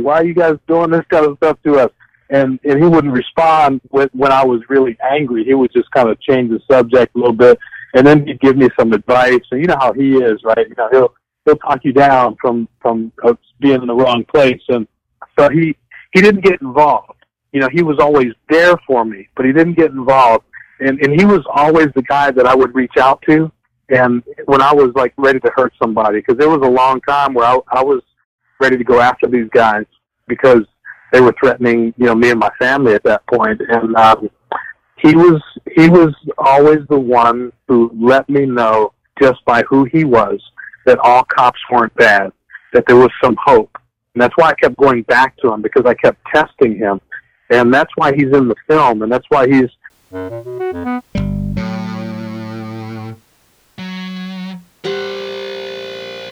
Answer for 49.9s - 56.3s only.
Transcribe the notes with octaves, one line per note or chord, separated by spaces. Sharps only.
F#2
A#2
B2
F#4
F2
B3
G1 C2 G3
A2 F#3
F#3
G3 G4 A#4 C5 F#5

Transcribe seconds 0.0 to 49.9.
Why are you guys doing this kind of stuff to us?" And and he wouldn't respond when when I was really angry. He would just kind of change the subject a little bit, and then he'd give me some advice. And you know how he is, right? You know, he'll he'll talk you down from from uh, being in the wrong place, and so he he didn't get involved. You know, he was always there for me, but he didn't get involved. And and he was always the guy that I would reach out to, and when I was like ready to hurt somebody, because there was a long time where I I was ready to go after these guys because they were threatening, you know, me and my family at that point. And um, he was he was always the one who let me know just by who he was that all cops weren't bad, that there was some hope. And that's why I kept going back to him because I kept testing him. And that's why he's in the film and that's why he's